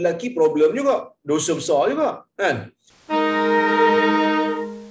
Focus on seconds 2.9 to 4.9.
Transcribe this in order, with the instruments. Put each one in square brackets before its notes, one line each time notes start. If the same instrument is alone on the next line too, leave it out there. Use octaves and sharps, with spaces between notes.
[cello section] G#3 A#4 [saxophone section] D#4